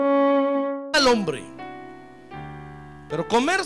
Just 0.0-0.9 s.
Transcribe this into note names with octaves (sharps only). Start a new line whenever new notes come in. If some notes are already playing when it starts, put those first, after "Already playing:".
Already playing: C#4